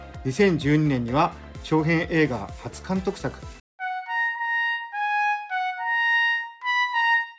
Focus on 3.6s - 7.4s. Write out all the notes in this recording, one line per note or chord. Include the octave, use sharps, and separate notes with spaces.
F#5
A#5
A#5
G#5
F#5
A#5
B5
A#5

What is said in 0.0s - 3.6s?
2012年には長編映画初監督作